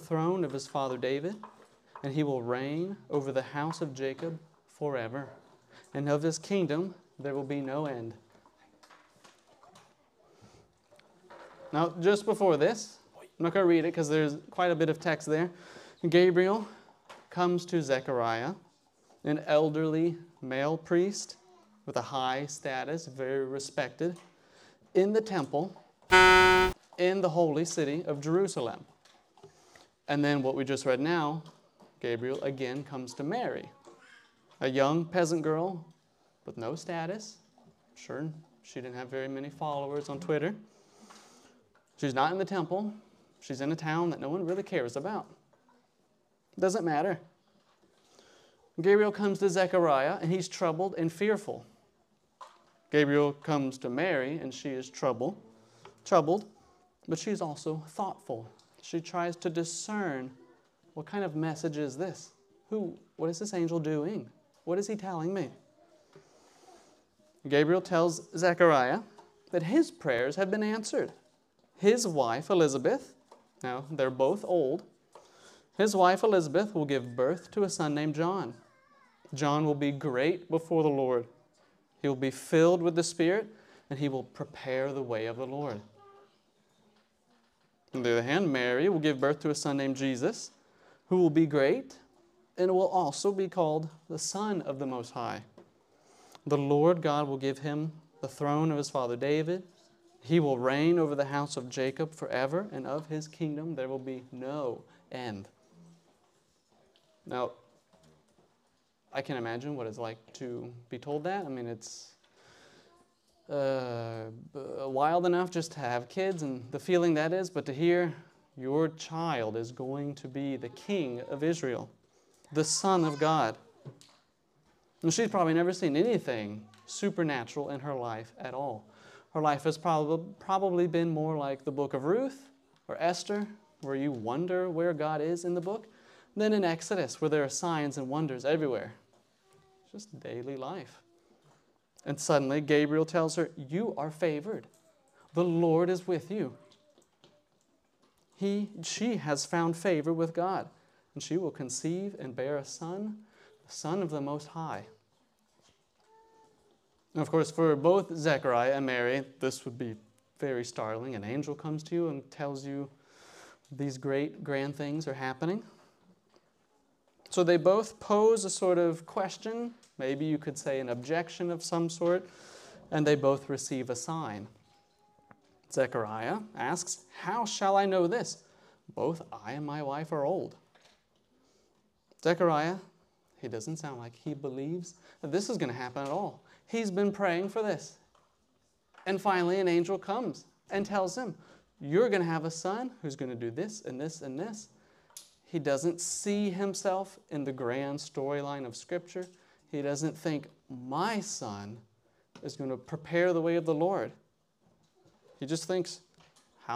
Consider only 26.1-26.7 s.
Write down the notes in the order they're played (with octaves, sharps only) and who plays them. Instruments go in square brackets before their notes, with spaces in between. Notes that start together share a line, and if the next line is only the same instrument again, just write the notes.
[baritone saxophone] F#3